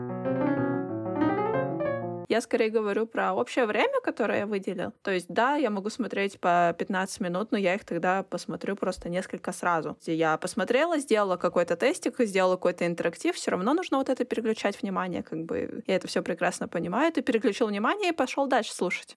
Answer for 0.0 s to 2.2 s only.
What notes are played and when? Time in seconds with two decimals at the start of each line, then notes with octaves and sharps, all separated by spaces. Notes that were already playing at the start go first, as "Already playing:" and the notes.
Already playing: B2
0.09 F#3
0.25 C3 C4
0.36 C4
0.41 E3 D4
0.47 C#4
0.57 B2 C#4
0.73 F#3
0.89 A2
1.05 F#3
1.16 D4
1.21 B2 D#4
1.29 G4
1.37 F#3 G#4
1.45 A4
1.53 C#3 C5
1.69 E3
1.80 D5
1.85 A#2 C#5
2.02 F3